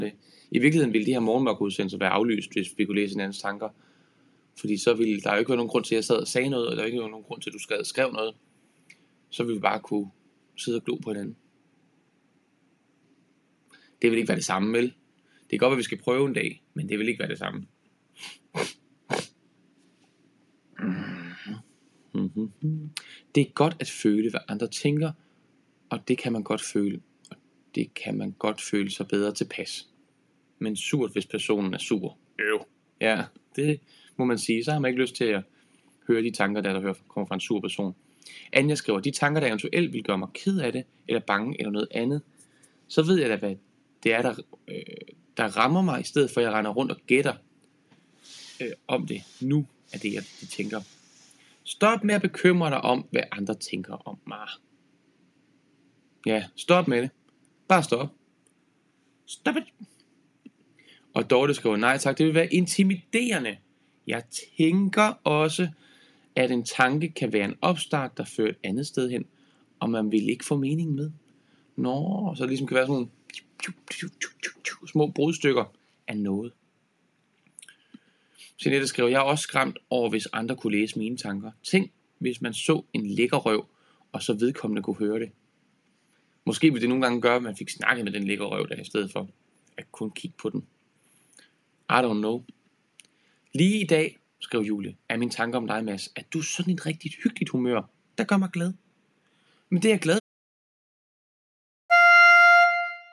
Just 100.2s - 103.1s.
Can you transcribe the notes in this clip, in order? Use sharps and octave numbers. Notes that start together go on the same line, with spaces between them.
F5